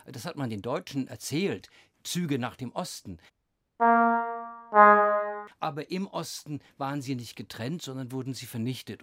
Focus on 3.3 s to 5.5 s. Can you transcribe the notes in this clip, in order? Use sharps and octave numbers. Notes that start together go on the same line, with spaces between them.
A#3
G#3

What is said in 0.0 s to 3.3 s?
Das hat man den Deutschen erzählt. Züge nach dem Osten.